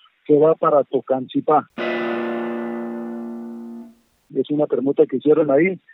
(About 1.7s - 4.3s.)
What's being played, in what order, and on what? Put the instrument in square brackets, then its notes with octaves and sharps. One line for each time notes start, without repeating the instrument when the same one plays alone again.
[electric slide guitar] A#3 D4 F4 B4 D#5 E5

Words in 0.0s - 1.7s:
que va para Tocancipá.